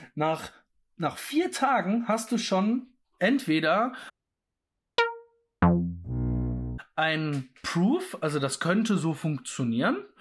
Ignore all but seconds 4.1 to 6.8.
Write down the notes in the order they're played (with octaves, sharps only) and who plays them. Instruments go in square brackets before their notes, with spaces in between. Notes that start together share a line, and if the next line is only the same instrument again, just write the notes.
[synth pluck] A#4
F2
[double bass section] B1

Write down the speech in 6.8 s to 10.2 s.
ein Proof, also das könnte so funktionieren,